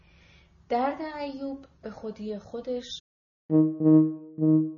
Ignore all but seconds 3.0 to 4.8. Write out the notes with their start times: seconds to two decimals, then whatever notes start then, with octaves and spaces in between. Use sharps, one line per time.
3.51 D#3
3.80 D#3
4.39 D#3